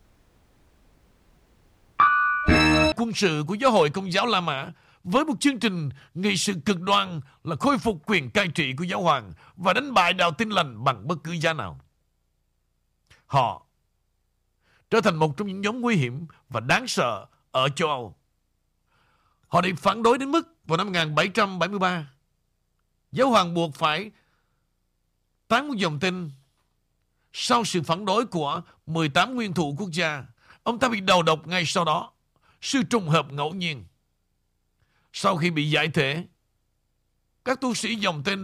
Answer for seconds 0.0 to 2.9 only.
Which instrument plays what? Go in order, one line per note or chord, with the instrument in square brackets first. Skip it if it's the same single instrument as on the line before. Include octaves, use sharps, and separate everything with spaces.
[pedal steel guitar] D6 D#6 F#6
[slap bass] D#2 [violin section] D#4 E6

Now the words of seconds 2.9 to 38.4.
quân sự của giáo hội công giáo La Mã với một chương trình nghị sự cực đoan là khôi phục quyền cai trị của giáo hoàng và đánh bại đạo tin lành bằng bất cứ giá nào. Họ trở thành một trong những nhóm nguy hiểm và đáng sợ ở châu Âu. Họ bị phản đối đến mức vào năm 1773, giáo hoàng buộc phải tán một dòng tin sau sự phản đối của 18 nguyên thủ quốc gia. Ông ta bị đầu độc ngay sau đó. Sự trùng hợp ngẫu nhiên. Sau khi bị giải thể, các tu sĩ dòng tên